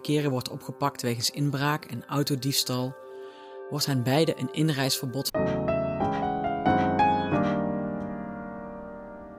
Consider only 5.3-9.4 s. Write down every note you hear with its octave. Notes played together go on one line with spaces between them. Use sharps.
E2 C#3 F#3 A3 D#5
E5
E3 G#3 C#4 E4 G5
F#5
F5
F#2 D#3 G#3 C4 E4 F#5
G#5
D#3 G3 A#3 D4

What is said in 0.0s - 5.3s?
keren wordt opgepakt wegens inbraak en autodiefstal, wordt hen beiden een inreisverbod